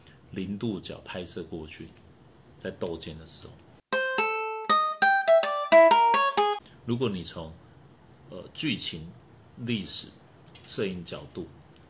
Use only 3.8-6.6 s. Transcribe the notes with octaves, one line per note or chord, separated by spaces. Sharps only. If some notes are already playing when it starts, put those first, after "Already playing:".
C5
A4
D#5
G5
E5
D5
E4
A#4
C#5
G#4